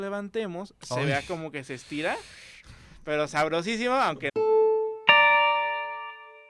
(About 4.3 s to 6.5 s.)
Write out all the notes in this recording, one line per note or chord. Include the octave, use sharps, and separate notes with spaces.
A4
D5 A#5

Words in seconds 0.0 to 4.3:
levantemos se vea como que se estira. Pero sabrosísimo, aunque